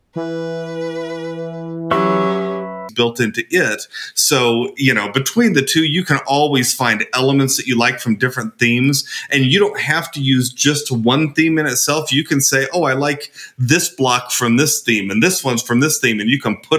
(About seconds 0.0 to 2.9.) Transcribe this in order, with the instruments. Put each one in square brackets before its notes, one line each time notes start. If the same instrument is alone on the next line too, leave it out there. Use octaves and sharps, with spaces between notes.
[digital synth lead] E3 [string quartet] B4
[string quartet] F#3 C#4 [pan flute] G4 [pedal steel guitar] B4 E5 C#6